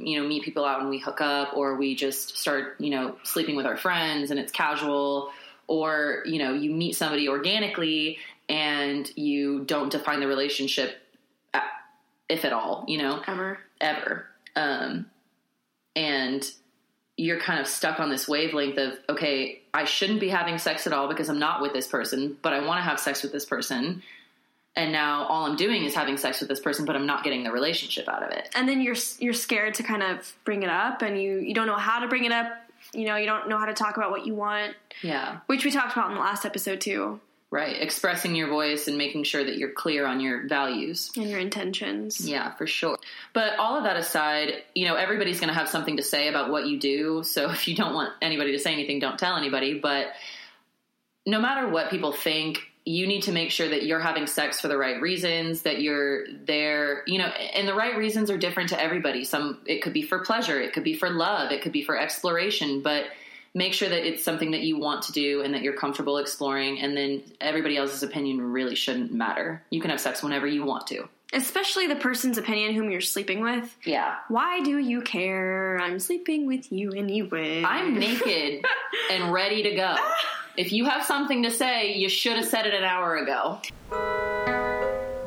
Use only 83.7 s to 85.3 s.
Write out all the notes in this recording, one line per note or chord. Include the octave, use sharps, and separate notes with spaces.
G#3 A4 B4 E6
B3
G#4 C5 D#6